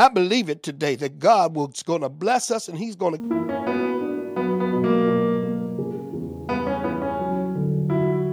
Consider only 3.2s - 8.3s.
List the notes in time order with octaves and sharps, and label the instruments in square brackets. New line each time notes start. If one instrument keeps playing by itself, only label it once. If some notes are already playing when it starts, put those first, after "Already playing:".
Already playing: [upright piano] A#3
[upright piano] E3 [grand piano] E4
[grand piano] C#4
[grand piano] B3 [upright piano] F#4
[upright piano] D4
[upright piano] F#3 [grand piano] B3
[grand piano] B3
[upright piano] B2
[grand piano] A#3
[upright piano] B2
A#3
C#3
E2
[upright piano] G3 [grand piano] B3
[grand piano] C#4
[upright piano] E3 [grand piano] B3
[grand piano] C#4
[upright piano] F#3
D3
[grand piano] E4 [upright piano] F#4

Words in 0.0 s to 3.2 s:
I believe it today that God is going to bless us and He's going to